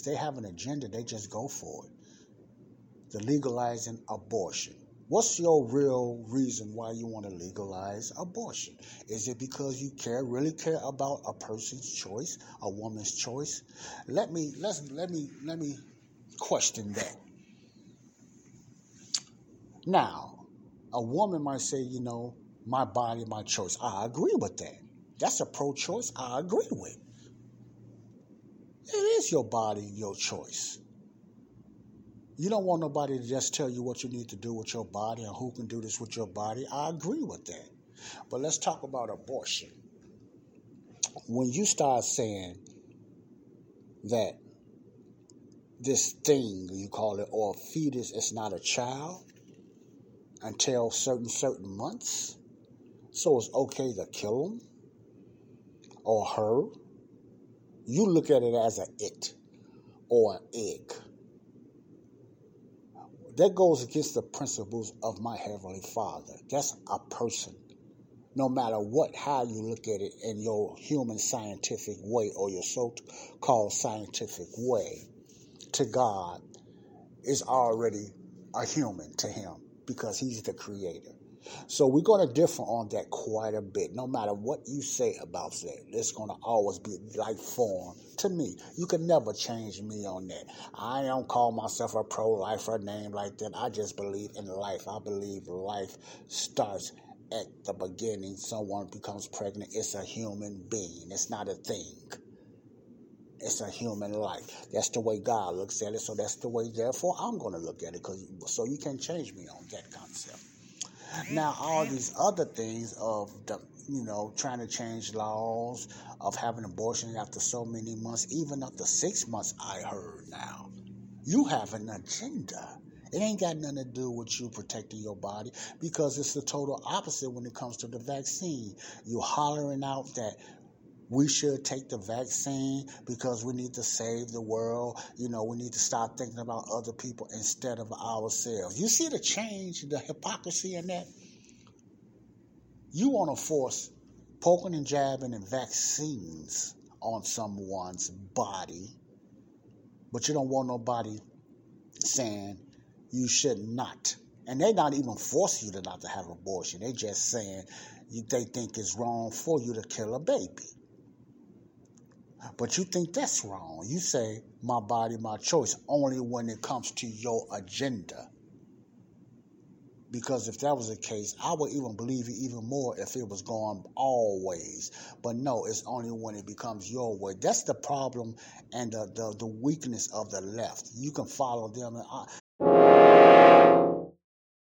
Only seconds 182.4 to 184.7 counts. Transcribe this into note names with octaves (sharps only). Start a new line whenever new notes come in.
E2 C3 D#3 F3 G#3 C#4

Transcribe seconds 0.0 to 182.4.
They have an agenda. They just go for it. The legalizing abortion. What's your real reason why you want to legalize abortion? Is it because you care, really care about a person's choice, a woman's choice? Let me let's let me let me question that. Now, a woman might say, you know, my body, my choice. I agree with that. That's a pro-choice. I agree with. It is your body, your choice. You don't want nobody to just tell you what you need to do with your body and who can do this with your body. I agree with that. But let's talk about abortion. When you start saying that this thing you call it or fetus is not a child until certain certain months, so it's okay to kill them or her. You look at it as an it or an egg that goes against the principles of my heavenly father. That's a person. No matter what how you look at it in your human scientific way or your so-called scientific way to god is already a human to him because he's the creator so we're going to differ on that quite a bit. No matter what you say about that, it's going to always be life form to me. You can never change me on that. I don't call myself a pro-lifer name like that. I just believe in life. I believe life starts at the beginning. Someone becomes pregnant. It's a human being. It's not a thing. It's a human life. That's the way God looks at it. So that's the way, therefore, I'm going to look at it. Cause, so you can't change me on that concept. Now, all these other things of the, you know, trying to change laws, of having abortion after so many months, even up to six months, I heard now. You have an agenda. It ain't got nothing to do with you protecting your body because it's the total opposite when it comes to the vaccine. You hollering out that we should take the vaccine because we need to save the world. You know, we need to stop thinking about other people instead of ourselves. You see the change, the hypocrisy in that? You want to force poking and jabbing and vaccines on someone's body, but you don't want nobody saying you should not. And they're not even forcing you to not to have abortion. They're just saying they think it's wrong for you to kill a baby. But you think that's wrong. You say, my body, my choice, only when it comes to your agenda. Because if that was the case, I would even believe it even more if it was going always. But no, it's only when it becomes your way. That's the problem and the, the, the weakness of the left. You can follow them and, uh,